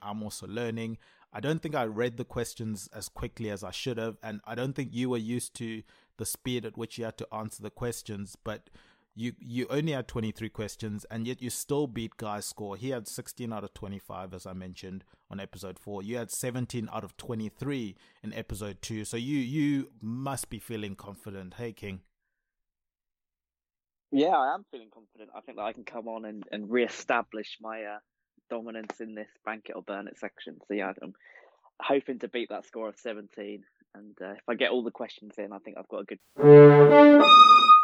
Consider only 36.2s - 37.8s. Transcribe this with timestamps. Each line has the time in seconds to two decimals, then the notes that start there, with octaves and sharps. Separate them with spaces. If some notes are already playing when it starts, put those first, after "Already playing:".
36.42 D3
36.91 D4
37.23 D#6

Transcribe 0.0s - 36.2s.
I'm also learning. I don't think I read the questions as quickly as I should have, and I don't think you were used to the speed at which you had to answer the questions. But you you only had 23 questions, and yet you still beat Guy's score. He had 16 out of 25, as I mentioned on episode four. You had 17 out of 23 in episode two. So you you must be feeling confident. Hey, King. Yeah, I am feeling confident. I think that I can come on and, and re-establish my uh, dominance in this bank it or burn it section. So yeah, I'm hoping to beat that score of 17. And uh, if I get all the questions in, I think I've got a good